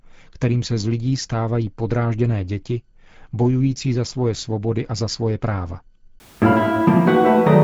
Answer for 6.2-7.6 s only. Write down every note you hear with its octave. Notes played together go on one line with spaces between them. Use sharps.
A2 E4 E5 F5 B5
E4
F3 A#3
D#4 F#4 B4 F#5
A3 B4 E5
D#3 F#3 A3 G#4 D5 A#5